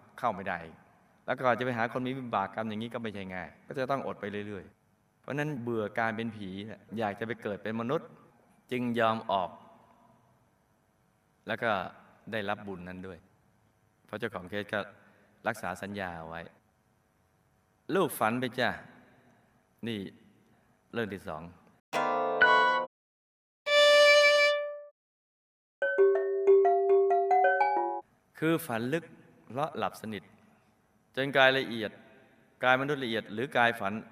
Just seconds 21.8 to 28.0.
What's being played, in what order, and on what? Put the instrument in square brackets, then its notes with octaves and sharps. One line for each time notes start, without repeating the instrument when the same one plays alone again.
[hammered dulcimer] D#3 C5 D5 [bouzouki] A3 B3 F5
[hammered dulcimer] B2 F3 A4 [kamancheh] B5 C#6 [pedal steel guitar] F#6
[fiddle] D5
[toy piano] C#5
G4
E5
G4
F5
G4
F5
F#5
C#5
G#5
F4